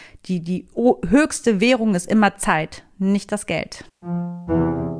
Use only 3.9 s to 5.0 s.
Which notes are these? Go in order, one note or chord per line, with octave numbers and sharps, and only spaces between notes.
F3
E2 C3 E3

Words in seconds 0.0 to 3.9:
die, die höchste Währung ist immer Zeit, nicht das Geld.